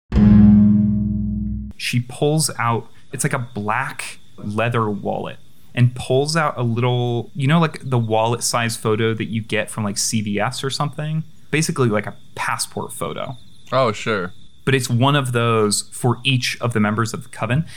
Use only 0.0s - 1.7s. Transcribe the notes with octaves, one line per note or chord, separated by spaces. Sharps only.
B1 G#2